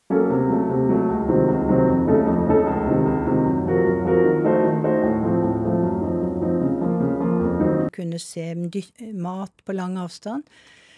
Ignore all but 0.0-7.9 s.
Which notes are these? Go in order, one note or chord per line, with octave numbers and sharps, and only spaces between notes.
F#3 A#3 C#4 A4
C3
F#3 A3
C3
F#3 A3
C#2
C3 D#3 F#3 C4
C#2
C3 D#3 F#3 C4
F2
C#3 A3 D#4 A4
F2
C#3 A3 D#4 A4
C#2
C3 D#3
C#2
C3 D#3
F#2
F3 C4 F#4 A#4
F#2
F3 C4 F#4 A#4
D#3
A3 D#4 F#4 C5
D#3
A3 D#4 F#4 C5
A2
F3 A3 C4
A2
F3 A3 C4
F#2
F3 C4 D#4
F#2
F3 C4 D#4
C#3
F3 A#3 F4
C#3
F3 A#3 F4
F2
D#3 F#3 C4 D#4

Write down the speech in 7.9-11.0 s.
kunne se mat på lang avstand.